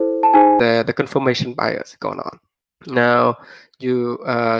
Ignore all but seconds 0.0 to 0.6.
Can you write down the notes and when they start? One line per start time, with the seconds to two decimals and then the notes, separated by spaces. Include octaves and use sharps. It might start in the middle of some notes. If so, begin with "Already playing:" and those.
Already playing: E4 A4 C5
0.23 A5
0.33 D#4 G#4 C5 G#5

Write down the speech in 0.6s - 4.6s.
uh, the confirmation bias going on. Now, you uh,